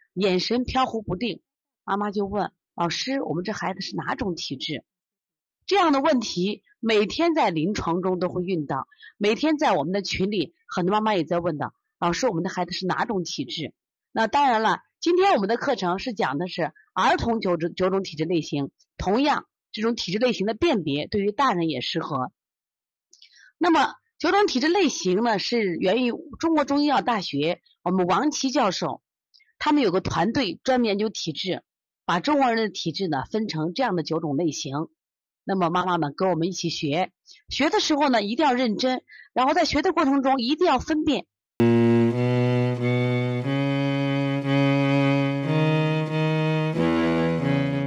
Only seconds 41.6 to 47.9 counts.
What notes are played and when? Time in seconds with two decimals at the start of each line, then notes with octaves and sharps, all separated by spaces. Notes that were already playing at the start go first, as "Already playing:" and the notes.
Already playing: A#2
42.15 B2
42.81 B2
43.46 C#3
44.46 C#3
45.45 D#3
46.11 D#3
46.77 E2 E3
47.42 C#3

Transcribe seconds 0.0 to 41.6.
眼神飘忽不定。妈妈就问老师：“我们这孩子是哪种体质？”这样的问题每天在临床中都会遇到，每天在我们的群里，很多妈妈也在问的：“老师，我们的孩子是哪种体质？”那当然了，今天我们的课程是讲的是儿童九种九种体质类型，同样这种体质类型的辨别对于大人也适合。那么。九种体质类型呢，是源于中国中医药大学我们王琦教授，他们有个团队专门研究体质，把中国人的体质呢分成这样的九种类型。那么妈妈们跟我们一起学，学的时候呢一定要认真，然后在学的过程中一定要分辨